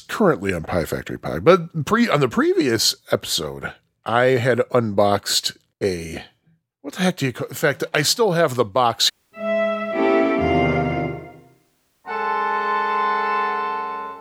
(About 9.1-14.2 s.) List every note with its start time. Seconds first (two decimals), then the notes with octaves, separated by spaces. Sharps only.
9.34 G#3 E5
9.94 A#3 B3 C#4 E4 G4 A4
10.38 E2 C3 D#3 F4 F5
12.07 F#2 G#3 A4 F#5 A5 C6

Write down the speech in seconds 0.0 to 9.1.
currently on Pie Factory Pie. But pre on the previous episode, I had unboxed a what the heck do you call In fact, I still have the box